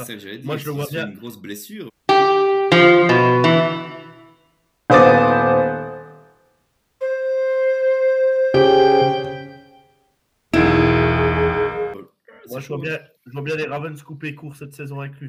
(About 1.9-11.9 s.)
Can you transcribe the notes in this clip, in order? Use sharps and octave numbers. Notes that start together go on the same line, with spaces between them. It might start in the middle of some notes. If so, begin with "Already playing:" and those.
G4
F3
B2
E3
D#1 B3 C5 D6 D#6 A6
C5
C#3 G4 G5
E1 B1 D#3 E4 G#4 D7